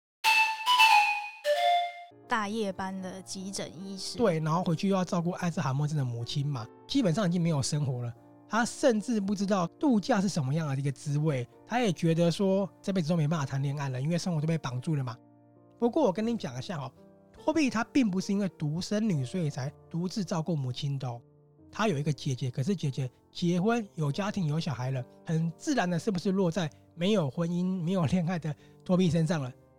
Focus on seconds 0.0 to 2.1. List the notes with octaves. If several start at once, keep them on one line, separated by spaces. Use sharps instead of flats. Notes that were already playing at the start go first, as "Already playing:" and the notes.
A5
B5
A5
G#5
D5
F5